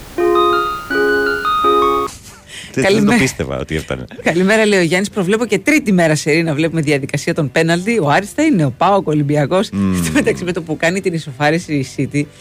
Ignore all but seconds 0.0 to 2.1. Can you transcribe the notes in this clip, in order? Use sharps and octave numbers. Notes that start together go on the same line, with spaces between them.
C#4 F4 G#4
D#6
F6
C#4 F4 G#4 F#6
F#6
F6
D#6
C#4 F4 G#4 D#6
C#6